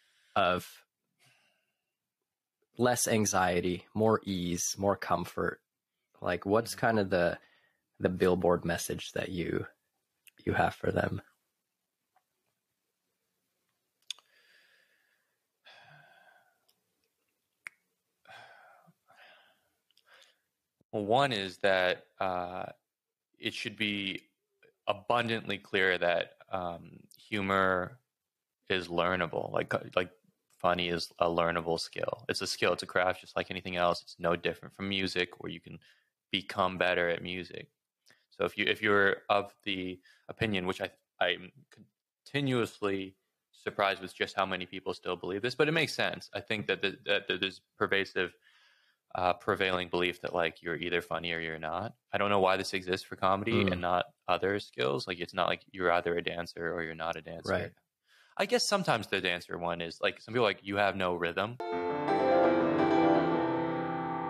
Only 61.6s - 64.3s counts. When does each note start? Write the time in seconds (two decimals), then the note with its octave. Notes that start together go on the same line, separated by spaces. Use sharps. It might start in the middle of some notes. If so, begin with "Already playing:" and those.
Already playing: F4 A4
61.72 F2
61.90 D3
62.07 G2 E4 G4
62.19 C4 E4
62.25 D3
62.31 D4 F4
62.43 E2 E4 G4
62.61 D3
62.78 F2 E4 G4
62.90 E4 G4
62.97 E3
63.03 D4 F4
63.14 F2 E4 G4
63.32 C3 E3